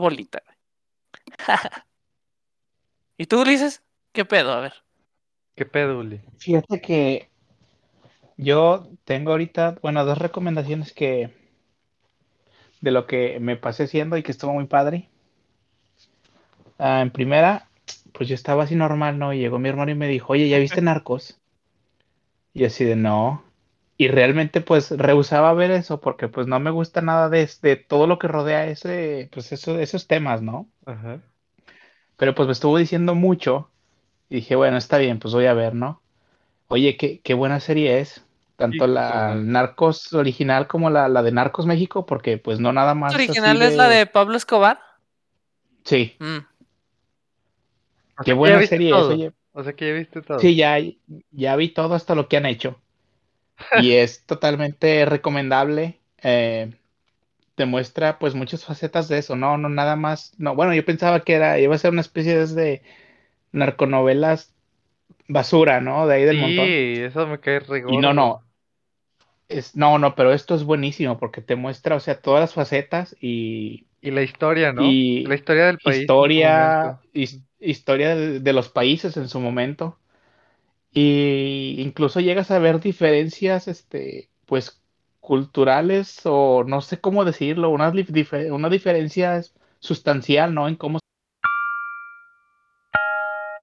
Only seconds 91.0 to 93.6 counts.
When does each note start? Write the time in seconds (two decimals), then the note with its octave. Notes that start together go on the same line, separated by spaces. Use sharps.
91.44 D6 F6
92.95 D#5 G#5 F6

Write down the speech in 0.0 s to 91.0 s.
bolita. ¿Y tú, Ulises? ¿Qué pedo? A ver. ¿Qué pedo, Uli? Fíjate que yo tengo ahorita, bueno, dos recomendaciones que de lo que me pasé haciendo y que estuvo muy padre. Ah, en primera, pues yo estaba así normal, ¿no? Y llegó mi hermano y me dijo, oye, ¿ya viste Narcos? Y así de no. Y realmente pues rehusaba ver eso porque pues no me gusta nada de, de todo lo que rodea ese, pues eso, esos temas, ¿no? Ajá. Pero pues me estuvo diciendo mucho y dije, bueno, está bien, pues voy a ver, ¿no? Oye, qué, qué buena serie es. Tanto la. Narcos original como la, la de Narcos México, porque pues no nada más ¿La original es la de Pablo Escobar? Sí, Mm. Qué buena serie es, oye. O sea que ya viste todo. Sí, ya, ya vi todo hasta lo que han hecho. Y es totalmente recomendable. eh, te muestra pues muchas facetas de eso, no, no nada más. No, bueno, yo pensaba que era, iba a ser una especie de narconovelas basura, ¿no? De ahí del Sí, montón. eso me cae Y no, no. Es, no, no, pero esto es buenísimo porque te muestra, o sea, todas las facetas y, Y la historia, ¿no? y La historia del país. historia, his- historia de, de los países en su momento. Y incluso llegas a ver diferencias, este, pues, culturales o no sé cómo decirlo, una, dif- dife- una diferencia sustancial, ¿no? En cómo